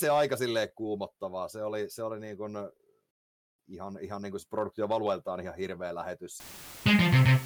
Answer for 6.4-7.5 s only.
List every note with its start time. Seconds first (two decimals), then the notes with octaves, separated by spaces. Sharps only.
6.86 G#3
6.99 F3
7.12 C3
7.26 C3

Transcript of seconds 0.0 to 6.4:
se aika silleen kuumottavaa. Se oli, se oli niin kuin, ihan, ihan niin kuin se produktio valueltaan ihan hirveä lähetys.